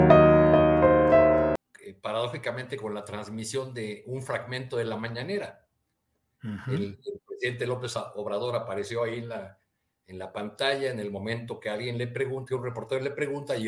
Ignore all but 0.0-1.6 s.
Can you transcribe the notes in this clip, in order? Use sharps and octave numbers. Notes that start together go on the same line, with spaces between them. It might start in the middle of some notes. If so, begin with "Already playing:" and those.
Already playing: D#2 D#3 F#3 C#5
D#5
D#5
C5
E5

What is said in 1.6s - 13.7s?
eh, paradójicamente con la transmisión de un fragmento de la mañanera. el, presidente López Obrador apareció ahí en la, en la pantalla en el momento que alguien le pregunte, un reportero le pregunta y